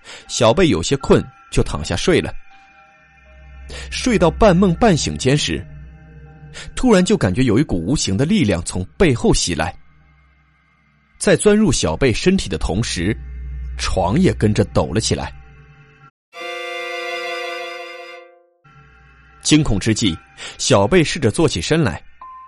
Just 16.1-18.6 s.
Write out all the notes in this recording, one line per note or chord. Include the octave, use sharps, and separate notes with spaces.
F4 B4 C5 F5 D6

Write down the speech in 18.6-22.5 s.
惊恐之际，小贝试着坐起身来，